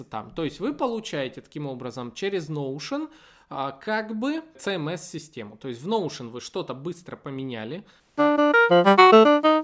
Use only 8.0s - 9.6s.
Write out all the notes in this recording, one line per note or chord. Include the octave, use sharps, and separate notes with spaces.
D4
D4
A#4
F3
G3
F#4
A3
D4
D#4